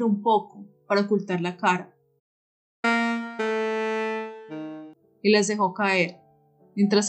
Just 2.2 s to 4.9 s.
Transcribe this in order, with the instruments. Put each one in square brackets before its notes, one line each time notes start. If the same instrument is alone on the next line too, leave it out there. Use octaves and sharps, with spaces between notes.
[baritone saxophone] A#3
A3
D#3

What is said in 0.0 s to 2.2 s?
un poco para ocultar la cara